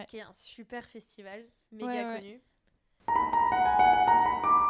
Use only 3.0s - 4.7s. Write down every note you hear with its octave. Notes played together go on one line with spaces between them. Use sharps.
A#5
B5
A#5
F#5
G#5
F#5
F#5
A#5
B5
D6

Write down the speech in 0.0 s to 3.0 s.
qui est un super festival, méga Ouais, connu.